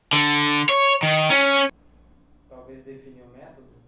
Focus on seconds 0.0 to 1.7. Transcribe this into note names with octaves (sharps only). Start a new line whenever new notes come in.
D3
C#5
D#3
C#4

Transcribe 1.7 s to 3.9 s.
Talvez definir o método,